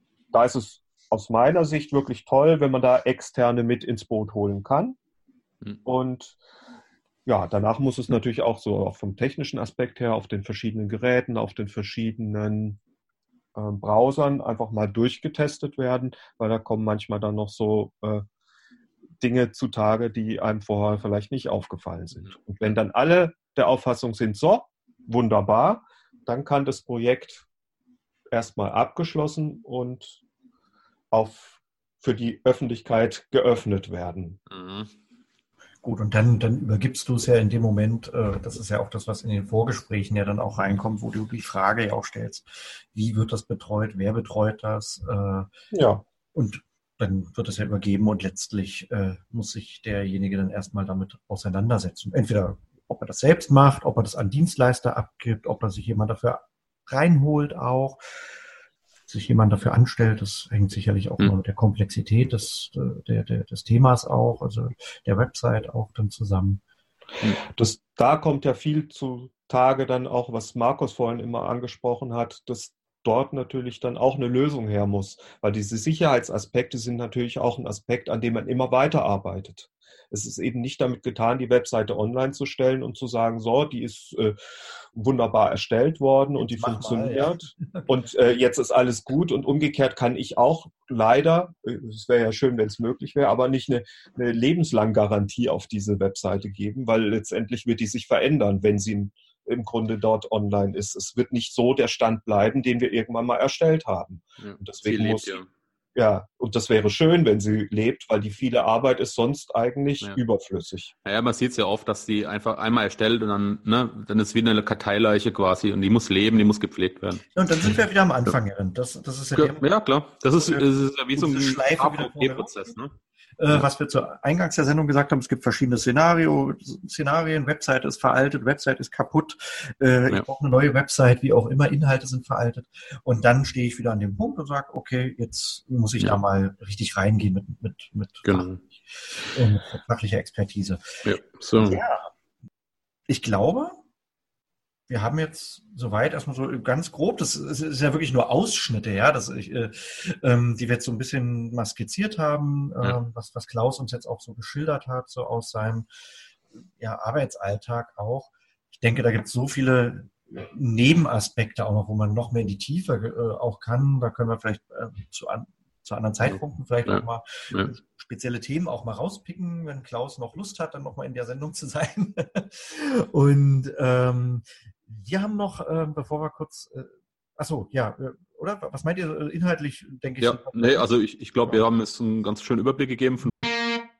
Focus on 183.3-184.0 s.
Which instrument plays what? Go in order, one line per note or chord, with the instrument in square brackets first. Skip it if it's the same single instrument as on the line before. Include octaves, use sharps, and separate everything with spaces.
[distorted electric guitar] A#3